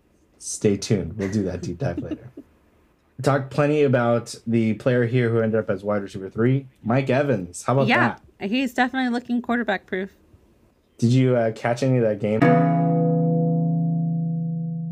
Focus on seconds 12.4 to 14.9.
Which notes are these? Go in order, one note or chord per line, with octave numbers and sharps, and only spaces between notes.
C#3 E3 B3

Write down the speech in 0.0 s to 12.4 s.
Stay tuned. We'll do that deep dive later. Talked plenty about the player here who ended up as wide receiver three, Mike Evans. How about yeah, that? he's definitely looking quarterback proof. Did you uh, catch any of that game?